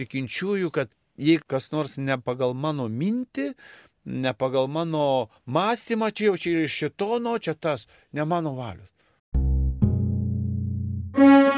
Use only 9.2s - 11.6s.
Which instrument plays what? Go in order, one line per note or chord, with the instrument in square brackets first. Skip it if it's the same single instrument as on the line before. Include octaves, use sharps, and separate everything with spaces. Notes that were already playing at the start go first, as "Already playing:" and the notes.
[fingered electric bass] C2
F#2 B2 G#3
[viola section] C#4